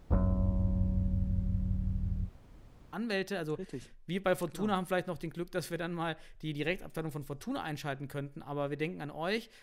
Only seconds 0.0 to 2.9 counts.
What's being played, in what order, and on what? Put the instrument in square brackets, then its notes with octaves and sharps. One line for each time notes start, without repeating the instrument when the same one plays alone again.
[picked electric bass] D1 G1 F#2